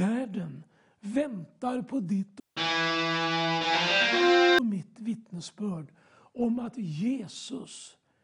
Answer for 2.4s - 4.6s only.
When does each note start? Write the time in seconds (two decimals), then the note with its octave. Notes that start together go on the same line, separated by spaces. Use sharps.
2.58 E3
3.61 E3
3.73 F3
3.87 G3
4.00 A#3
4.12 C4 F4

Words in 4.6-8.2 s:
och mitt vittnesbörd om att Jesus